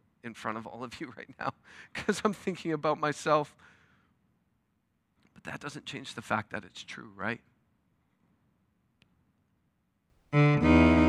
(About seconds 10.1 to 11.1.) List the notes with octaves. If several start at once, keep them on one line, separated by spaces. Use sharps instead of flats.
D3
E2 D#4